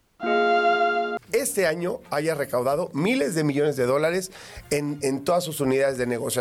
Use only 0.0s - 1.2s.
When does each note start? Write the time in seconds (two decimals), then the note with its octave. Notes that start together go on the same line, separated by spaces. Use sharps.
0.23 A#3 F4 G#4 D#5 F5